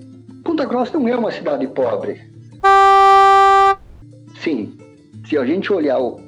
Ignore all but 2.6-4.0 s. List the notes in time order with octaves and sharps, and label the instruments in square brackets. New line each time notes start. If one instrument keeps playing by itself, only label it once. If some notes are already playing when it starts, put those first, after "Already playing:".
[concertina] G4 G5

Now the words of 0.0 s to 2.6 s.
Ponta Grossa não é uma cidade pobre.